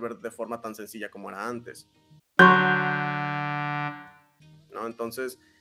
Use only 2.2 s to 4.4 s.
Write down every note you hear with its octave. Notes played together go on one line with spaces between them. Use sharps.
D3 F#3 C6 C#6 G6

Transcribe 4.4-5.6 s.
¿no? Entonces,